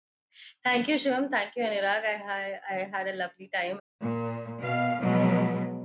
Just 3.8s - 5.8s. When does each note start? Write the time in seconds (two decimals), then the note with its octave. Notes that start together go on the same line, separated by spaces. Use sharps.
4.02 A#2
4.60 B2 F5
5.01 B2 F3 F#3 G#3